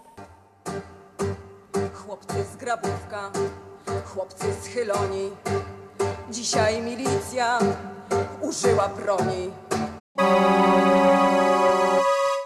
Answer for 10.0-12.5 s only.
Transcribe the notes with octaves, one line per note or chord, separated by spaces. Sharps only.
F#3 G3 C#4 C#5 B5 D#6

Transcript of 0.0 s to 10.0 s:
Chłopcy z Grabówka, chłopcy schyloni. Dzisiaj milicja użyła broni.